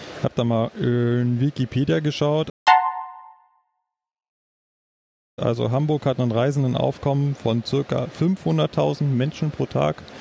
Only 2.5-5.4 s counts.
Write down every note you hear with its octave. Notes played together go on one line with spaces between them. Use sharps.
F#5 A5 A#5 C6